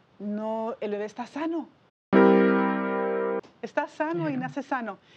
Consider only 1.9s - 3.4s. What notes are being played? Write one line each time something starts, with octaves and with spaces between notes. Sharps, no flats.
G3 C4 E4 G4 A#4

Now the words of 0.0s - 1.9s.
no, el bebé está sano,